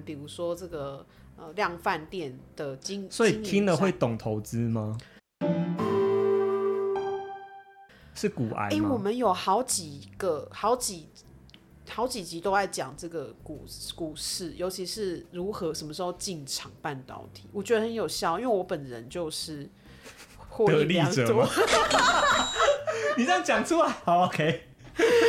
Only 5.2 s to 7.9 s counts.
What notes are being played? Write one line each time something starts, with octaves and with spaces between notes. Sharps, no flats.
E3 F3 D4
A2 G4 C6
G5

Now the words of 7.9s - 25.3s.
是股癌吗？因为、欸、我们有好几个、好几好几集都在讲这个股股市，尤其是如何什么时候进场半导体，我觉得很有效，因为我本人就是获利良多。你这样讲出来，好 OK。